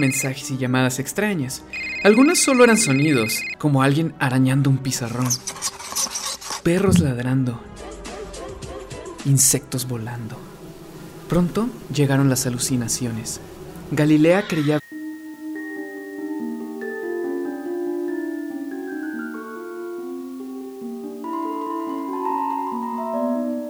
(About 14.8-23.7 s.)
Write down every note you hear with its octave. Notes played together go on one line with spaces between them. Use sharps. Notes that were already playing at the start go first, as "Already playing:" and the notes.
Already playing: A#6
D#4
D#4
D#4
G4 A#6
D4
G4
D#4
A#3
G4
A4 A6
F4
C#4
D4
F4
D4
E4 A6
E4
C#4
F#4 G#6
D#4 G6
F#6
A#3
F6
A4 C#6
F4
F4
C4
C4
G4
G4
A#3
D4
E4 B5
C6
A4 B5
C6
B5
E4 C6
B5
C#4 C6
B5
F#4 A5
C#4 A#5
B5
F#4 C6
C6
A#3
A#5
A#3
E5
B3 D5
D#4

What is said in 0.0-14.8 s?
mensajes y llamadas extrañas. Algunas solo eran sonidos, como alguien arañando un pizarrón perros ladrando, insectos volando. Pronto llegaron las alucinaciones. Galilea creía